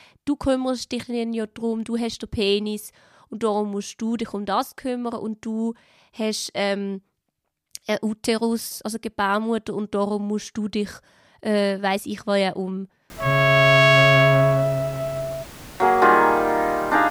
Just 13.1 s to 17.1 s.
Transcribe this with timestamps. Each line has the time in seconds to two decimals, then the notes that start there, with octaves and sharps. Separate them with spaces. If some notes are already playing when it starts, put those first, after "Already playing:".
13.22 C#3 C#5 E5
15.80 F#3 A#3 G#4
16.02 D#3 G3 F4 G#4
16.91 D4 D#4 G#4 F5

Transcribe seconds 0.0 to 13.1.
du kümmerst dich ja darum, du hast den Penis und darum musst du dich um das kümmern und du hast ähm, einen Uterus, also Gebärmutter und darum musst du dich, äh, weiß ich was ja, um